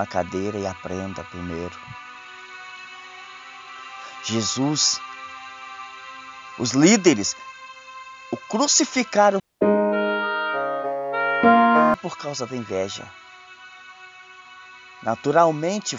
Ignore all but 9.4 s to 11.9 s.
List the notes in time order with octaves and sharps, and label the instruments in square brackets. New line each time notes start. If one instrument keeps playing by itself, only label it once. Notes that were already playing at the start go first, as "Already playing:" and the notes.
[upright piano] G#3 [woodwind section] D#4
[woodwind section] A#4
D#4
C#3
C#3
A#4
[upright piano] A#3 [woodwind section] F4
[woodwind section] D#3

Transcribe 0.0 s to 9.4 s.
cadeira e aprenda primeiro. Jesus, os líderes, o crucificaram